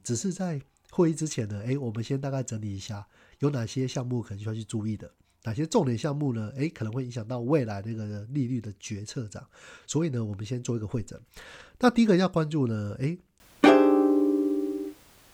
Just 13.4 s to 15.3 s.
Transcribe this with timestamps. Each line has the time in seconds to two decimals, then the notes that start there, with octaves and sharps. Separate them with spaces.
13.64 D4 D#4 G4 G#4 C5 E5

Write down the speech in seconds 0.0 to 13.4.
只是在会议之前呢，诶，我们先大概整理一下，有哪些项目可能需要去注意的，哪些重点项目呢？诶，可能会影响到未来那个利率的决策上。所以呢，我们先做一个会诊。那第一个要关注呢，诶。